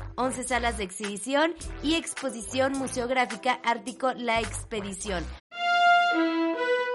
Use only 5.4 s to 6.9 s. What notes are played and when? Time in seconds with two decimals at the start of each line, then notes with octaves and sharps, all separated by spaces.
5.56 F5
6.16 E4
6.56 B4